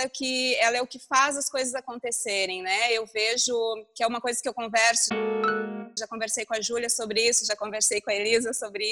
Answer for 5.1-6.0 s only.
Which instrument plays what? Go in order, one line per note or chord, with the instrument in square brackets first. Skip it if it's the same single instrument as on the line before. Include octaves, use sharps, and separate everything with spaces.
[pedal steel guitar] G#3 A#3 F#4 [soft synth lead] A4
[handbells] E6 F#6